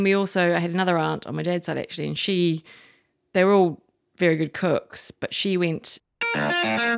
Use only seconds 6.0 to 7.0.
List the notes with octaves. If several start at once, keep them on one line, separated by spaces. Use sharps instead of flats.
A#4
D2
F4
A2
A#3